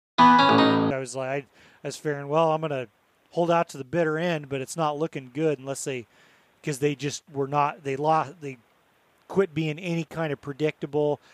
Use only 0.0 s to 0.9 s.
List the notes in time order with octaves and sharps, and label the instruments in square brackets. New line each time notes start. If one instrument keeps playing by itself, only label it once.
[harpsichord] E3 B3
C#4
A1
D#4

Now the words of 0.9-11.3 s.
I was like, I, I was fearing, well, I'm going to hold out to the bitter end, but it's not looking good unless they, because they just were not. They lost. They quit being any kind of predictable